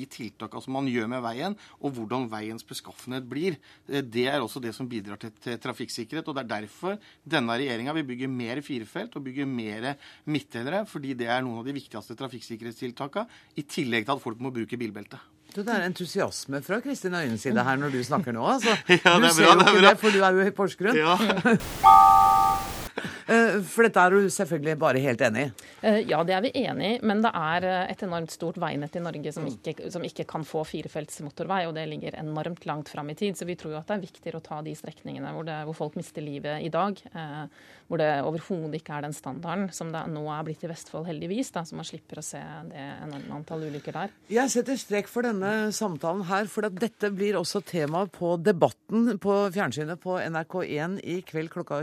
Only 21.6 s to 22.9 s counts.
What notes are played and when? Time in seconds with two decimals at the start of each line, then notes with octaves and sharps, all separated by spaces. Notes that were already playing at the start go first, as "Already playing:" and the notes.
21.83 G5 A5 D6 D#6